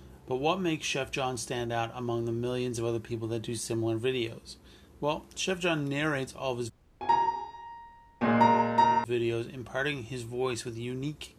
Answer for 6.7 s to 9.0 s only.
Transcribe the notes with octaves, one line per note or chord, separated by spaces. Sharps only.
G#5
A#5
A#2 G#3 G#5
A#5
A#5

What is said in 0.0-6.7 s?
But what makes Chef John stand out among the millions of other people that do similar videos? Well, Chef John narrates all of his